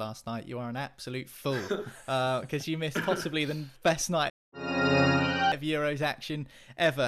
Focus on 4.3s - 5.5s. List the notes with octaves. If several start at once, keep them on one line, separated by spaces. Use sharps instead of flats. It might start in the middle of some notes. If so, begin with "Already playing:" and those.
F2 C#3 F6 A#6 D#7
G5 F#6 G6